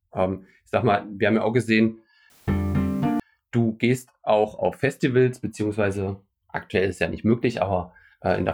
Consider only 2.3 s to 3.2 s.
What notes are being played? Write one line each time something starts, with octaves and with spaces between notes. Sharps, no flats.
F2 D3 G3
D3 G3 C4
D3 A#3 D4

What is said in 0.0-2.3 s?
Ähm, ich sag mal, wir haben ja auch gesehen,